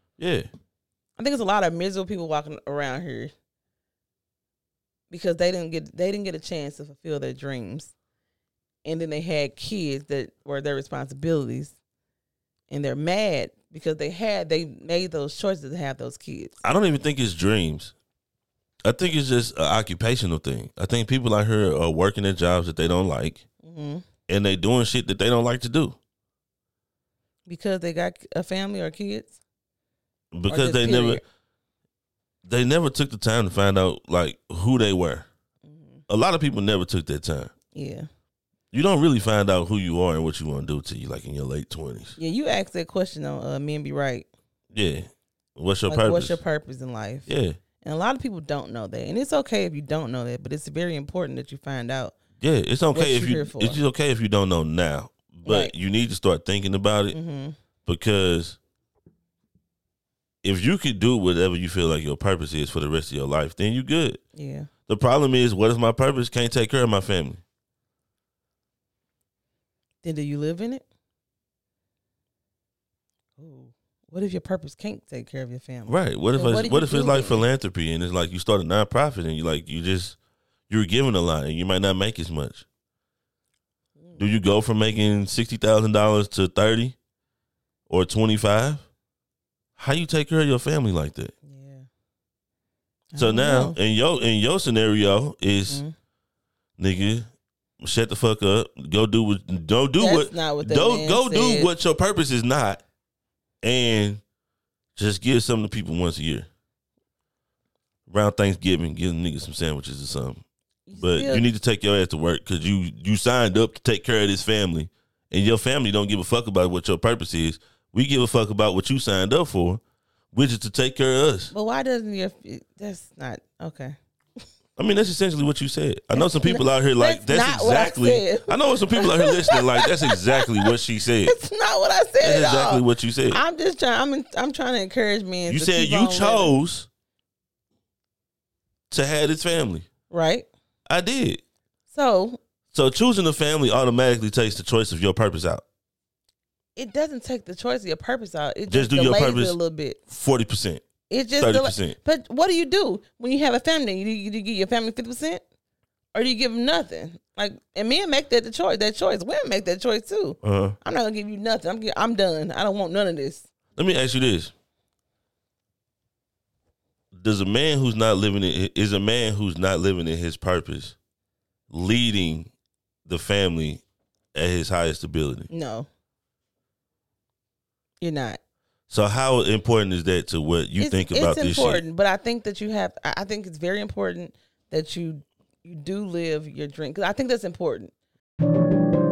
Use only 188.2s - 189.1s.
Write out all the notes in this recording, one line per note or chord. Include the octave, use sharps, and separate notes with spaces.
B2 D#3 E3 D4 C#5 D5
D#3 F3 A3 D4 G4 C#5
F#3 G3 D4 E4 G4
B2 D3 D#4 E4 C5 D5